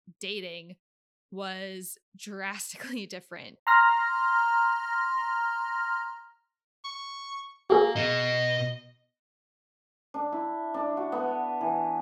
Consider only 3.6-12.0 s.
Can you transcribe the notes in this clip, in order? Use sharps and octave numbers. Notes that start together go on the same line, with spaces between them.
A#5 C6 F6 A#6
C#6
A#3 F#4 G#4
B2 D#5
D4
E4
D4
F#4
B3
E3